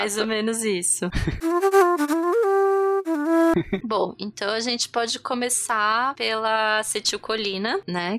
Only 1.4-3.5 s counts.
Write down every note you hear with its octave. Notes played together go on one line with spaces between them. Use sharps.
E4
F4
G4
G4
F4
D4
D4
E4
F4
A#4
G4
E4
D4
E4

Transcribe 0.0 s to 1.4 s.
Mais ou menos isso.